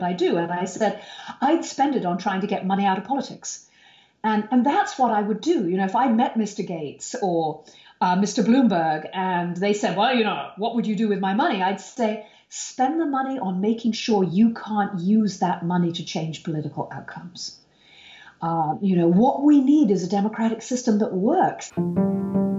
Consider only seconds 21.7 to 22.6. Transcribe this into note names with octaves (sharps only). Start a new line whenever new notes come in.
F3
G3
G3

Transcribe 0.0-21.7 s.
I do? And I said I'd spend it on trying to get money out of politics, and and that's what I would do. You know, if I met Mr. Gates or uh, Mr. Bloomberg and they said, well, you know, what would you do with my money? I'd say spend the money on making sure you can't use that money to change political outcomes. Uh, you know, what we need is a democratic system that works,